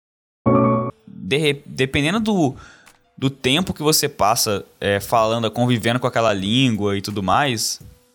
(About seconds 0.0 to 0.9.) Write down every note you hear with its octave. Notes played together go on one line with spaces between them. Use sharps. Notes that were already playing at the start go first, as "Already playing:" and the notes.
B2 A3 C#4 C#6
D6
C#6